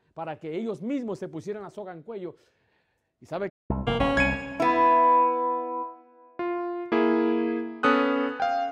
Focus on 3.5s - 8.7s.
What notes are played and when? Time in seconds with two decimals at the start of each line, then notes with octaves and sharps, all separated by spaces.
3.70 C2
3.87 F1 G2 A#3
4.00 E1 E2 C#4
4.17 C2 G#6 C#7 D#7
4.60 B3 E4
6.39 F4
6.92 A#3 E4 G#4
7.83 B3 C#4 A4 D#6 F#6
8.40 F5 G5